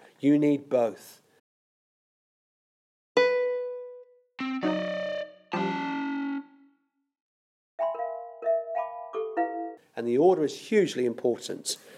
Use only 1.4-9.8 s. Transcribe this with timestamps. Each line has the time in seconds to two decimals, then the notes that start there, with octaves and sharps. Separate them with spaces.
3.17 B4
4.40 C4
4.63 F#3 D#4 D5 D#5
5.53 F3 G3 C#4 A5
7.79 E5 G5 G#5 B5 C6
7.95 A#4 F5
8.42 A#4 D#5 E5
8.75 F5 G5 A5 B5 D6
9.13 G4 A4 C#6 D6
9.37 E4 B4 F5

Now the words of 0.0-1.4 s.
You need both.